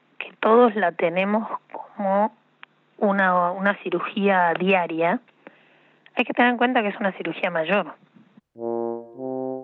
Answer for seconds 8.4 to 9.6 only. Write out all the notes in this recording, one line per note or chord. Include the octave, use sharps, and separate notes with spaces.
A#2
C3